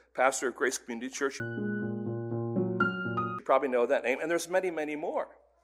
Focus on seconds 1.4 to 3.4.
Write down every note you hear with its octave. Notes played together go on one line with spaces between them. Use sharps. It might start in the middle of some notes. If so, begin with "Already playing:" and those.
Already playing: A#2 F#6
G#3
A#2
A#2
A#2
F#3
F#3 F6
A#2
D#6